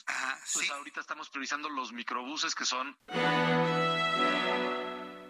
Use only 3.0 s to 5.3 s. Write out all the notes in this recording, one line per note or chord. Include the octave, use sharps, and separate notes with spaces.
E3 B3 D4 F#5
E5
F#3 B3 D4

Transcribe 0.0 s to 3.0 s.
Ajá, pues ahorita estamos priorizando los microbuses que son